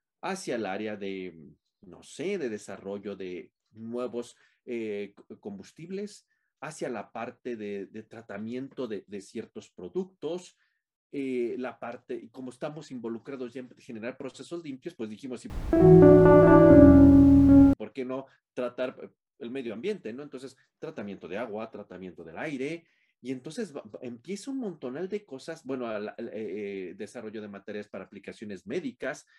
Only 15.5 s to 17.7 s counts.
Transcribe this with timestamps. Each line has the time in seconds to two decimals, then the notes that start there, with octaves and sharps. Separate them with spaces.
15.73 E4
15.80 G#2 E3 F#4
16.02 D4
16.25 D4
16.43 E4
16.47 D4
16.70 E2 B2 F#3 C#4
17.49 C#4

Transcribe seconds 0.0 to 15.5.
hacia el área de, no sé, de desarrollo de nuevos eh, combustibles, hacia la parte de, tratamiento de, ciertos productos, eh, la parte, y como estamos involucrados ya en generar procesos limpios, pues dijimos, ¿y